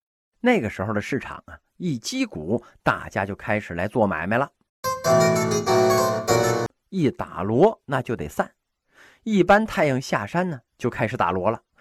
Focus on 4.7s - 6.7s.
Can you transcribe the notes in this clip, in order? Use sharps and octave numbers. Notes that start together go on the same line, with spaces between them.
C5
B1 A2 E3 C5
A#4
A4
G#4
B1 A2 F#3 A#3
C#5
C5
B1 A#2 F#3 A#4
A4